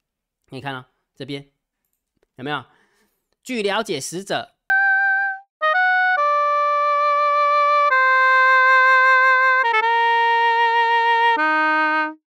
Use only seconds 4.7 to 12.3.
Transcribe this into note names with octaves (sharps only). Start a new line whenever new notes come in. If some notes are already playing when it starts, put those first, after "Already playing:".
Already playing: G5
D#5
F#5
D5
C5
A#4
A4
A#4
D#4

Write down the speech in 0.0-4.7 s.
你看哦，这边有没有？据了解，死者。